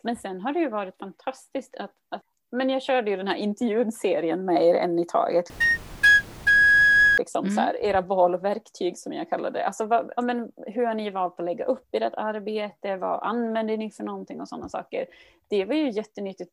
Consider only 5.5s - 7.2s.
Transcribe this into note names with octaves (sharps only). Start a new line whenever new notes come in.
A#6
G#6
G#6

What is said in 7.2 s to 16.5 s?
liksom, Mm. så här, era val och verktyg som jag kallar det. Alltså, vad, ja, men, hur har ni valt att lägga upp ert arbete? Vad använder ni för någonting och sådana saker? Det var ju jättenyttigt